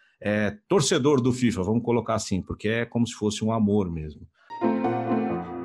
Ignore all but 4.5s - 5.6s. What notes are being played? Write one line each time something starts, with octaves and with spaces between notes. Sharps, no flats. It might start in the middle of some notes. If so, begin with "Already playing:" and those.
Already playing: A#5
A3 C4 F4
A#2 F#5
A3 C4 F4
F2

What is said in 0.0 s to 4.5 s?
é, torcedor do FIFA, vamos colocar assim, porque é como se fosse um amor mesmo.